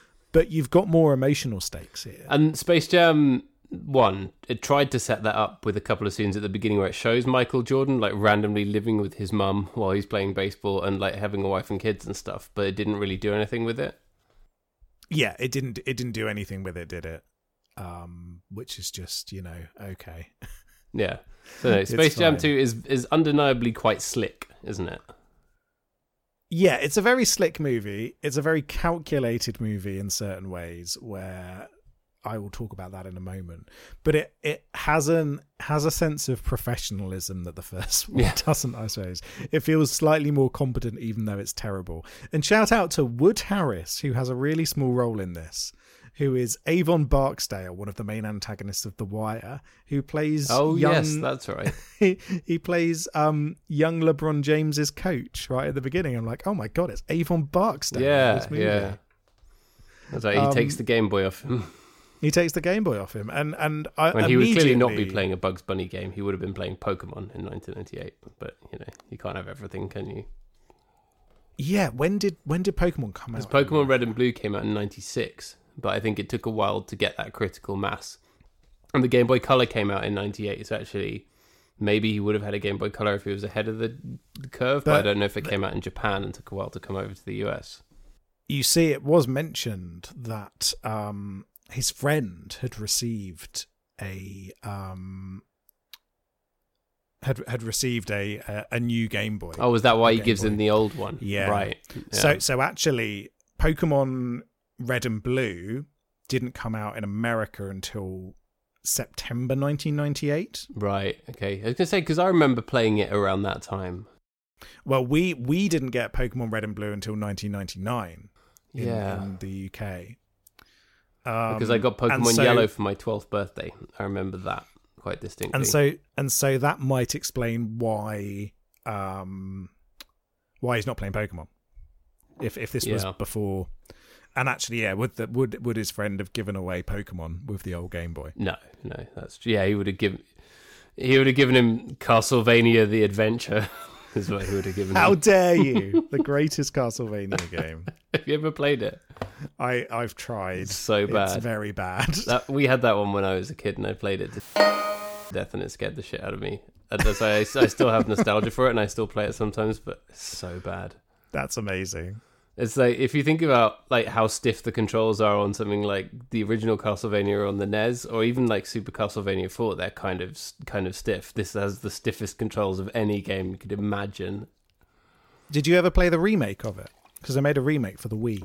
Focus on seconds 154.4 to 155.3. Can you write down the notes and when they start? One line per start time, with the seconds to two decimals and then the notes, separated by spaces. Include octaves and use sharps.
154.56 G#3 D#5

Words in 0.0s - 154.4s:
but you've got more emotional stakes here. And Space Jam one, it tried to set that up with a couple of scenes at the beginning where it shows Michael Jordan like randomly living with his mum while he's playing baseball and like having a wife and kids and stuff, but it didn't really do anything with it. Yeah, it didn't. It didn't do anything with it, did it? Um, which is just, you know, okay. Yeah. So no, Space Jam 2 is is undeniably quite slick, isn't it? Yeah, it's a very slick movie. It's a very calculated movie in certain ways where I will talk about that in a moment. But it, it has an has a sense of professionalism that the first one Yeah. doesn't, I suppose. It feels slightly more competent even though it's terrible. And shout out to Wood Harris, who has a really small role in this, who is Avon Barksdale, one of the main antagonists of The Wire, who plays Oh young, yes, that's right. he, he plays um, young LeBron James's coach right at the beginning. I'm like, oh my god, it's Avon Barksdale. in yeah, this movie. yeah. That's right. He Um, takes the Game Boy off him. He takes the Game Boy off him, and and I when he would clearly not be playing a Bugs Bunny game. He would have been playing Pokemon in 1998. But you know, you can't have everything, can you? Yeah, when did when did Pokemon come Because out? Pokemon Red and Blue came out in '96, but I think it took a while to get that critical mass. And the Game Boy Color came out in '98, so actually, maybe he would have had a Game Boy Color if he was ahead of the, curve. But, I don't know if it came out in Japan and took a while to come over to the US. You see, it was mentioned that um, his friend had received a um, had had received a a, a new Game Boy. Oh, was that why he Game gives Boy. him the old one? Yeah. right. Yeah. So so actually, Pokemon Red and Blue didn't come out in America until September 1998. right. Okay. I was gonna say because I remember playing it around that time. Well, we we didn't get Pokemon Red and Blue until 1999 in, Yeah. in the UK. Um, Because I got Pokemon so- Yellow for my 12th birthday. I remember that quite distinctly. and so and so that might explain why um why he's not playing Pokemon. If if this was before, and actually, yeah, would the, would would his friend have given away Pokemon with the old Game Boy? No, no, that's yeah. He would have given he would have given him Castlevania: The Adventure. is what he would have given How him. dare you! the greatest Castlevania game. Have you ever played it? I I've tried. It's so It's bad. very bad. That, we had that one when I was a kid, and I played it to